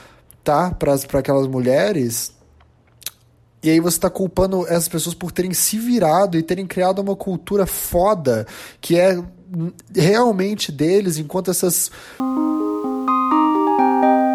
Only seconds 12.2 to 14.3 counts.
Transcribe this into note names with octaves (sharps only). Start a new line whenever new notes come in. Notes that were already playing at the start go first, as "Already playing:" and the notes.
Already playing: C4 C6 D#6
D#4
G#4
C4
C4 C6 D#6
D#4 A#5 D6
G4 A#5
G#5
C4 G5 A#5
C4 D#5 G5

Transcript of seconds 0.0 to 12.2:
tá? Para aquelas mulheres, e aí você está culpando essas pessoas por terem se virado e terem criado uma cultura foda que é realmente deles, enquanto essas